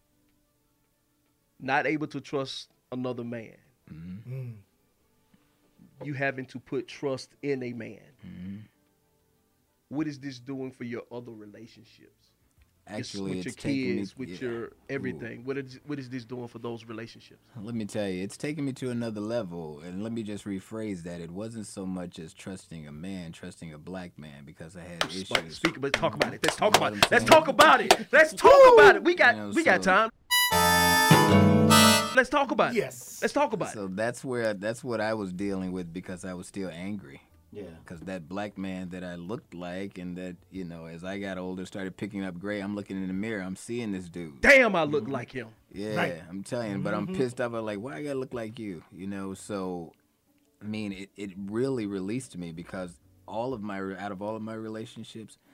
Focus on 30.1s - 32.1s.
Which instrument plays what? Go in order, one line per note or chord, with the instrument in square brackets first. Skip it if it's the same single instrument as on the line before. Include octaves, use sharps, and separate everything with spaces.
[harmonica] B5
[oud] F2 [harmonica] D#4 A4
[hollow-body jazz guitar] D#3 G#3 B5 [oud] F4 B4
[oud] G2 A3 C#5
[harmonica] D4 D#4 E5